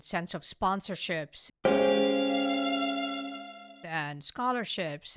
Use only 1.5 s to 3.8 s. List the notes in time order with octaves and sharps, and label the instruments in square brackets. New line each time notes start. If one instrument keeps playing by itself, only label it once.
[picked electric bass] G#3 [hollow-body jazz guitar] C#4 G4 [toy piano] C5 [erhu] F5